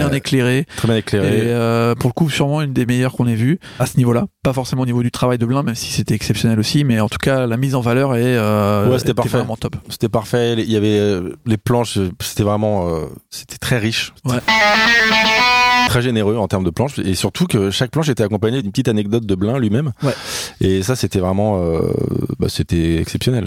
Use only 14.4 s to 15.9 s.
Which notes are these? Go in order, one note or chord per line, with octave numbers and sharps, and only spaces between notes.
A3
G#3
A3
A#3
A3
A3
A3
B3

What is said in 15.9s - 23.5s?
très généreux en termes de planches, et surtout que chaque planche était accompagnée d'une petite anecdote de Blin lui-même. Ouais. Et ça, c'était vraiment, euh, bah, c'était exceptionnel.